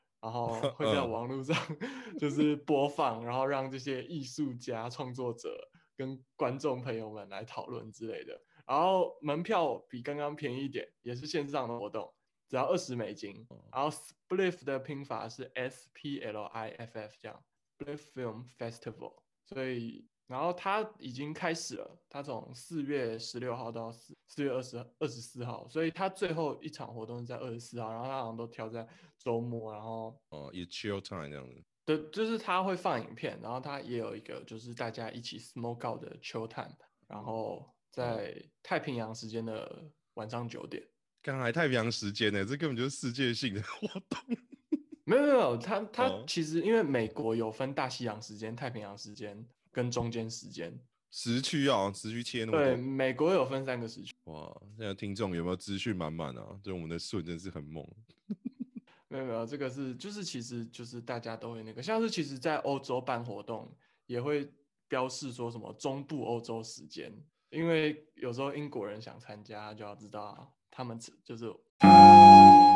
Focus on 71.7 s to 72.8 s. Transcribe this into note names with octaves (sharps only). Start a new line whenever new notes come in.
G2 F3 G#5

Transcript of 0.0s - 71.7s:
然后 会在网络上就是播放，然后让这些艺术家创作者跟观众朋友们来讨论之类的，然后门票比刚刚便宜一点，也是线上的活动。只要二十美金，然后 Spliff 的拼法是 S P L I F F 这样，Spliff Film Festival。所以，然后它已经开始了，它从四月十六号到四四月二十二十四号，所以它最后一场活动是在二十四号，然后它好像都挑在 周末，然后哦，也 chill time 这样子。对，就是它会放影片，然后它也有一个就是大家一起 smoke out 的 chill time，然后在太平洋时间的晚上九点。刚才太平洋时间呢，这根本就是世界性的活动。没有没有，它 它其实因为美国有分大西洋时间、太平洋时间跟中间时间时区啊，时区切那么对，美国有分三个时区。哇，现在听众有没有资讯满满啊？对我们的顺真是很猛。没有没有，这个是就是其实就是大家都会那个，像是其实在欧洲办活动也会标示说什么中部欧洲时间。因为有时候英国人想参加，就要知道他们只就是